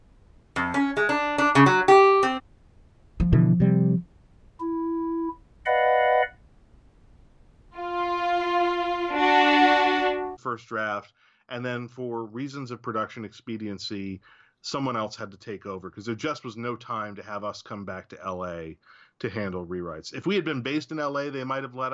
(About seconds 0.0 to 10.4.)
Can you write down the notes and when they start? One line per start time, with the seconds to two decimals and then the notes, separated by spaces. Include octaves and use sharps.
0.56 F2
0.74 C#4
0.97 G#3
1.09 D4
1.38 D4
1.55 C#3
1.66 F#3
1.88 G4
2.23 C4
3.20 F3
3.33 B2 D3 E3
3.60 C3 G3
4.60 E4
5.66 B4 D5 D#5 F5 F#5 B5
7.77 F4
9.13 D4 F#4